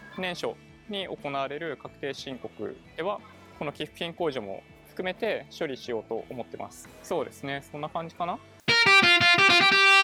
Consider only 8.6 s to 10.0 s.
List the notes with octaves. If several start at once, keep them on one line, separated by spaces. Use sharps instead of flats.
A#4
G4
F4
F4
G4
F4
G4
G4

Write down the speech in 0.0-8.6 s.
年初に行われる確定申告では、この寄付金控除も含めて処理しようと思ってます。そうですね、そんな感じかな。